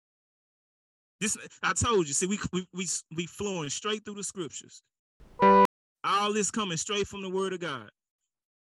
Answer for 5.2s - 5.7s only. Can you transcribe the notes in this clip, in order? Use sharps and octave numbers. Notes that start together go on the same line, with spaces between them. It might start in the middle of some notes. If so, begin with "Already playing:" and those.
G3 B4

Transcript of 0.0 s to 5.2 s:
This I told you. See, we we we we flowing straight through the scriptures.